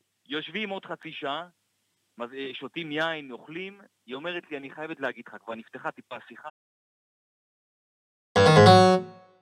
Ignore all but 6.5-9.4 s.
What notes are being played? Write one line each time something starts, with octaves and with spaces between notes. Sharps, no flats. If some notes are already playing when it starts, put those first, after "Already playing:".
G2
D#3
G#2
F#3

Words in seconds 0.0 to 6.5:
יושבים עוד חצי שעה, אה, שותים יין, אוכלים, היא אומרת לי, אני חייבת להגיד לך, כבר נפתחה טיפה השיחה,